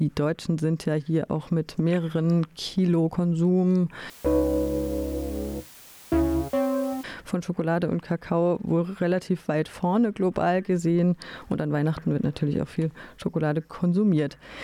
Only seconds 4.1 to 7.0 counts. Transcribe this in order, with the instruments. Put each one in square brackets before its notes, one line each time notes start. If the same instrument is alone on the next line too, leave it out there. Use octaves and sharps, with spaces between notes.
[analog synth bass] C#2 [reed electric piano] D#4 B4 C#5
[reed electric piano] D2 E4 [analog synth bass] C#3
[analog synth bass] C4 [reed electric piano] C#5